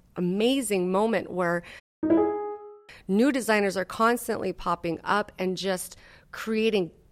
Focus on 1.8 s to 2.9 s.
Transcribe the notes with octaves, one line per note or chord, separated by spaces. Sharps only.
D#4
E4
G#4